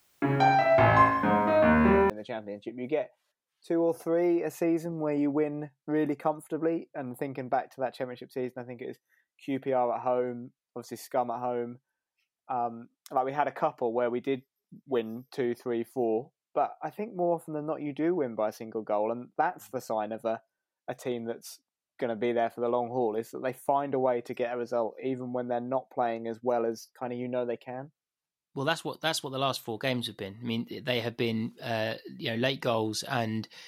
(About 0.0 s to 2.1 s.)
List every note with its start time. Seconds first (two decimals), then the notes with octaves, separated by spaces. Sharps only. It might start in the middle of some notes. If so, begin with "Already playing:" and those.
0.22 C#3
0.40 G5
0.59 E5
0.78 A1
0.97 C6
1.23 G#2
1.47 D#4
1.62 D#2
1.85 G3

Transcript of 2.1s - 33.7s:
in the championship. You get two or three a season where you win really comfortably. And thinking back to that championship season, I think it was QPR at home, obviously Scum at home. Um, like we had a couple where we did win two, three, four, but I think more often than not you do win by a single goal, and that's the sign of a, a team that's going to be there for the long haul. Is that they find a way to get a result even when they're not playing as well as kind of you know they can. Well, that's what that's what the last four games have been. I mean, they have been uh, you know late goals and